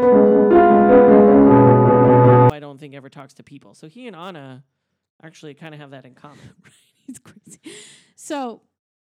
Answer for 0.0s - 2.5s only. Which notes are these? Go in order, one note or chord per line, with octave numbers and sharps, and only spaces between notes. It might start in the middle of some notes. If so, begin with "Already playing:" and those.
Already playing: B3
G#3
G#3
F4
G#3
B3
G#3
C#4
B2
B2
B2
B2
B2